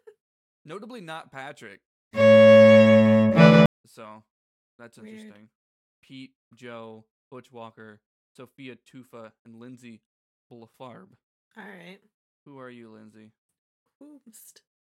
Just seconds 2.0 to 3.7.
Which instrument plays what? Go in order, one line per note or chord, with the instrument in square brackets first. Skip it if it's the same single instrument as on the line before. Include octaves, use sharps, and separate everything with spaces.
[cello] A2 [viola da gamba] C#5
[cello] D2 [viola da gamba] E3 B4 D5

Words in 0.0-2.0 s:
notably not Patrick.